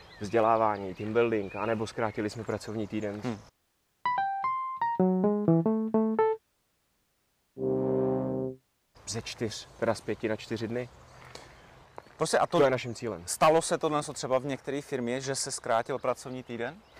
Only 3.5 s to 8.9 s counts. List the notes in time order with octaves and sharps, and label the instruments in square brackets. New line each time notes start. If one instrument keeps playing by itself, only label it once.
[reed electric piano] B5
G5
C6
A#5
F#3
G#3
E3
A3
A3
A4
[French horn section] D#2 G3 [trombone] C3